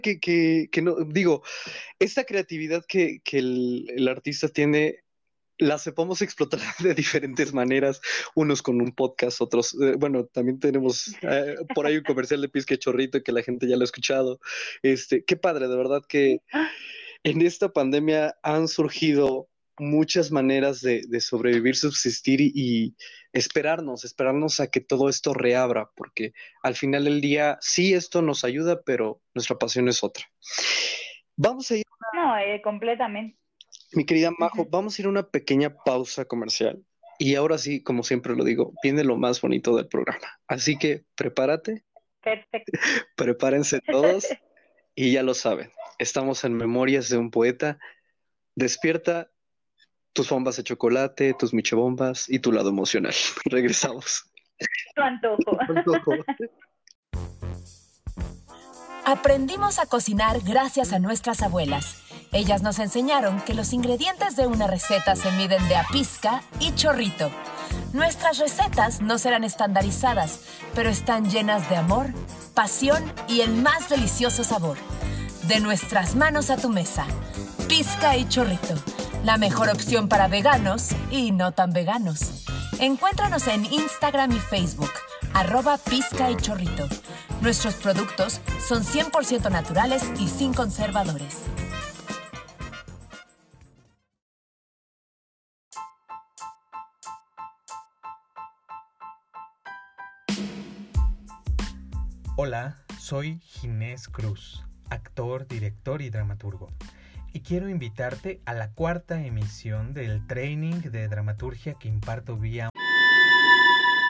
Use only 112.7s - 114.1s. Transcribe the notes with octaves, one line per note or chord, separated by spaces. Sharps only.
B5 A6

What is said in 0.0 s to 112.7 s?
que, que, que no, digo, esta creatividad que, que el, el artista tiene la sepamos explotar de diferentes maneras, unos con un podcast, otros, eh, bueno, también tenemos eh, por ahí un comercial de Pisque Chorrito que la gente ya lo ha escuchado. Este, qué padre, de verdad que en esta pandemia han surgido muchas maneras de, sobrevivir, subsistir y, esperarnos, esperarnos a que todo esto reabra, porque al final del día sí esto nos ayuda, pero nuestra pasión es otra. Vamos a ir. No, eh, completamente. Mi querida Majo, vamos a ir a una pequeña pausa comercial. Y ahora sí, como siempre lo digo, viene lo más bonito del programa. Así que prepárate. Perfecto. Prepárense todos. y ya lo saben, estamos en Memorias de un Poeta. Despierta tus bombas de chocolate, tus michebombas y tu lado emocional. Regresamos. Tu antojo. Aprendimos a cocinar gracias a nuestras abuelas. Ellas nos enseñaron que los ingredientes de una receta se miden de a pizca y chorrito. Nuestras recetas no serán estandarizadas, pero están llenas de amor, pasión y el más delicioso sabor. De nuestras manos a tu mesa. Pizca y chorrito. La mejor opción para veganos y no tan veganos. Encuéntranos en Instagram y Facebook, arroba pizca y chorrito. Nuestros productos son 100% naturales y sin conservadores. Hola, soy Ginés Cruz, actor, director y dramaturgo. Y quiero invitarte a la cuarta emisión del training de dramaturgia que imparto vía